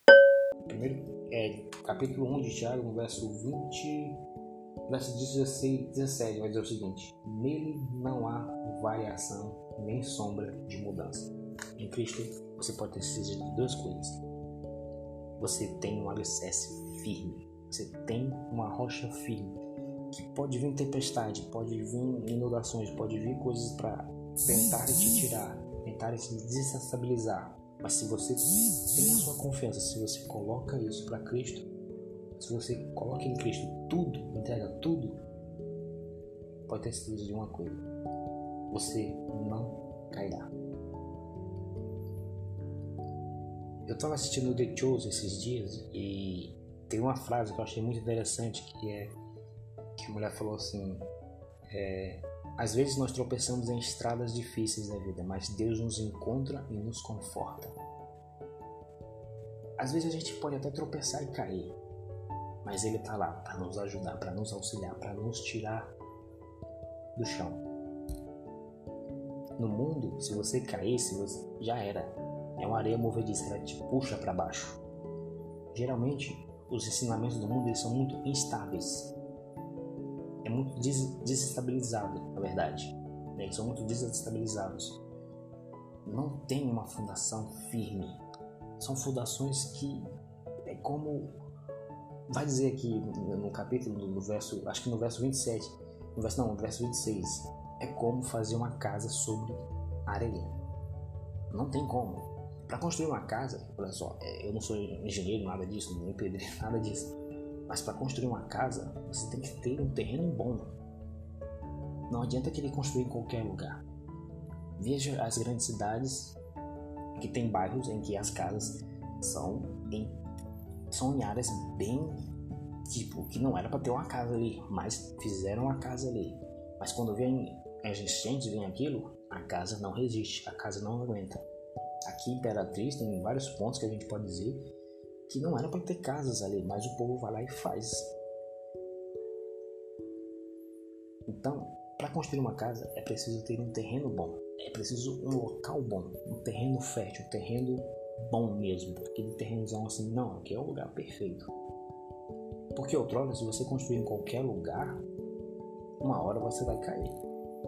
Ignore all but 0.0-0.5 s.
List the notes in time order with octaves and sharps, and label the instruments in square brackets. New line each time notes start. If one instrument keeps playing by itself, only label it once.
[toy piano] C#5